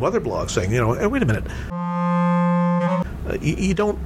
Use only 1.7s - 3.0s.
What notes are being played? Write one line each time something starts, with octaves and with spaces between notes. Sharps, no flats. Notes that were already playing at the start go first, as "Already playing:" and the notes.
Already playing: F3
F3
F#3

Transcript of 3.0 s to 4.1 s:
uh, you, you, don't.